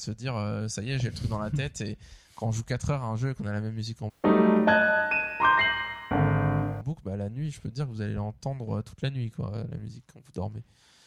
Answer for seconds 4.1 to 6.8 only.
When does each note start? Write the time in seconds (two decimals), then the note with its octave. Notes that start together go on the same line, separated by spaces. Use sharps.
4.24 F#3 G3 A3 D#4
4.67 D#5 A5 F#6 G#6
5.11 D#7 E7
5.40 A#5 C6 D6 G6
5.57 A#6 C7 F#7
6.11 G#1 D3